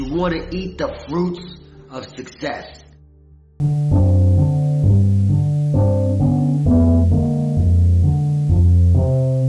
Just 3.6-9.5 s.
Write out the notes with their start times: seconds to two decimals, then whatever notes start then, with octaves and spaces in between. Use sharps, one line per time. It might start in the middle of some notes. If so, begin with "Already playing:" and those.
Already playing: D3
3.91 F#2 C4 D4
4.37 D3
4.83 G2
5.29 D3
5.74 G2 C4 D4
6.20 D3 B3 C#4
6.65 F2 A3 B3
7.11 D3 G#3 A#3
7.56 F2
8.03 D3
8.49 F2
8.94 C3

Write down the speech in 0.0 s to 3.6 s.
you want to eat the fruits of success.